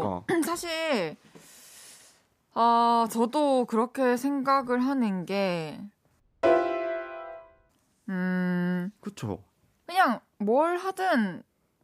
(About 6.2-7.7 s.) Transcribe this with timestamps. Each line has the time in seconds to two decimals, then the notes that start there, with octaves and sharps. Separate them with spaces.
6.43 E4 F4 G4 B4 C5 E5